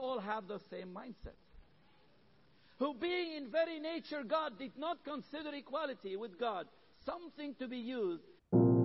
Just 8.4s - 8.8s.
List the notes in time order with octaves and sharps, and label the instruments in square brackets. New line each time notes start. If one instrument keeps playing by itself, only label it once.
[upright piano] C2 A#2 F3 C4